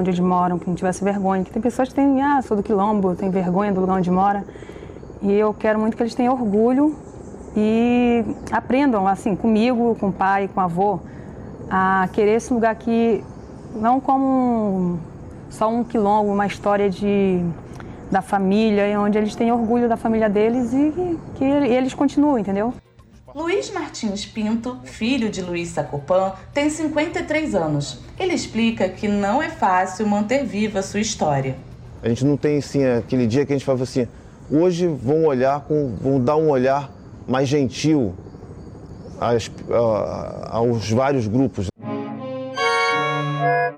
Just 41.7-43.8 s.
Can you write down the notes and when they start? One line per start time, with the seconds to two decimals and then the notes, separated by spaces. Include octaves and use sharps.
41.80 A2 C#3 G#3
42.17 C4
42.57 A#4 C#5 F#5 G6 C#7
42.93 D3
43.40 B4 F5 G#6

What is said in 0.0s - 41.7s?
onde eles moram, que não tivesse vergonha. Que tem pessoas que têm, ah, sou do quilombo, tem vergonha do lugar onde mora. E eu quero muito que eles tenham orgulho e aprendam, assim, comigo, com o pai, com o avô, a querer esse lugar aqui, não como só um quilombo, uma história de da família, onde eles têm orgulho da família deles e que, eles continuam, entendeu? Luiz Martins Pinto, filho de Luiz Sacopan, tem 53 anos. Ele explica que não é fácil manter viva a sua história. A gente não tem assim aquele dia que a gente fala assim, hoje vão olhar com, vão dar um olhar mais gentil às, aos vários grupos,